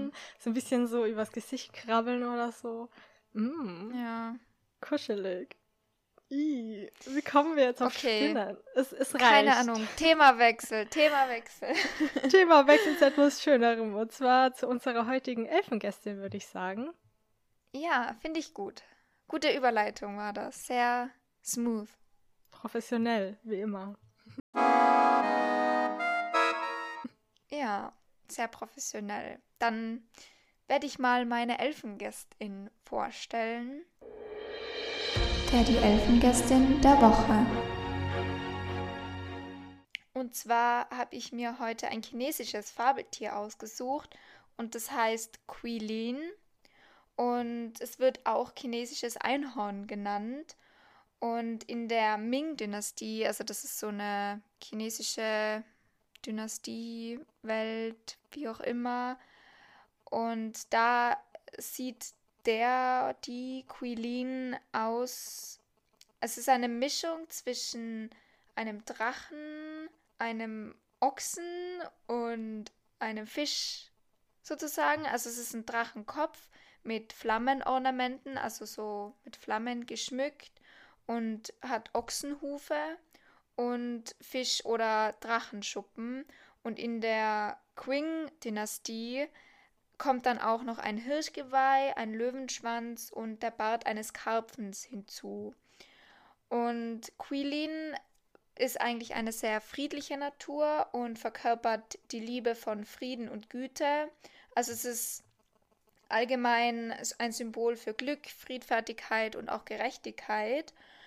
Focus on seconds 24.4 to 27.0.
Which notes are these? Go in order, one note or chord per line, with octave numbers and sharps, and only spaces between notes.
A#3 B3 C#4 E4 G#4
G#3 B3 D#4 D#5
F5
E4 A#4 C#5 E5 D#6 E6
A#5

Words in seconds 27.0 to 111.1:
Ja, sehr professionell. Dann werde ich mal meine Elfengästin vorstellen. Der die Elfengästin der Woche. Und zwar habe ich mir heute ein chinesisches Fabeltier ausgesucht und das heißt Quilin und es wird auch chinesisches Einhorn genannt. Und in der Ming-Dynastie, also das ist so eine chinesische Dynastie, Welt, wie auch immer. Und da sieht der, die Quilin aus. Es ist eine Mischung zwischen einem Drachen, einem Ochsen und einem Fisch sozusagen. Also es ist ein Drachenkopf mit Flammenornamenten, also so mit Flammen geschmückt und hat Ochsenhufe und Fisch- oder Drachenschuppen. Und in der Qing-Dynastie kommt dann auch noch ein Hirschgeweih, ein Löwenschwanz und der Bart eines Karpfens hinzu. Und Quilin ist eigentlich eine sehr friedliche Natur und verkörpert die Liebe von Frieden und Güte. Also es ist allgemein ein Symbol für Glück, Friedfertigkeit und auch Gerechtigkeit.